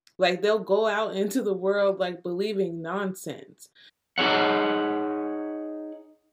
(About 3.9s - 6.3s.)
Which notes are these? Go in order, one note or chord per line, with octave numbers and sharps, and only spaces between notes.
D#4 G#4 C#5 F#5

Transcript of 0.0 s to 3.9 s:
Like they'll go out into the world like believing nonsense.